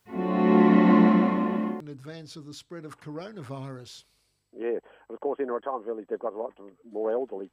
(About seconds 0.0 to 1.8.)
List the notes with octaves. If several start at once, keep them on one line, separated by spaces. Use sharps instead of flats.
F#3 A3 C4 D4 F4 F#4